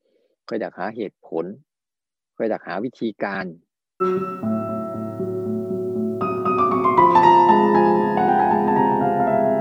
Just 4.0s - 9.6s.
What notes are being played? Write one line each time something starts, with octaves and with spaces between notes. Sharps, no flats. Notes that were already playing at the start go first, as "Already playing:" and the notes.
Already playing: F#3 E6
F#3
A2
A2
A2
F#3
A2
F#3
A2
F#3 D#6
F#3 D#6
D6
F#3 C#6
C6
F3 B5
A5
F3 A#5
G#3 A5
F3 G#5
F3
F#5
F3 G5
G#5
G#3 A5
A5
C3 A#5
C3 F5
F5
G#3 E5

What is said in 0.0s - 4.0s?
คอยดักหาเหตุผลคอยดักหาวิธีการ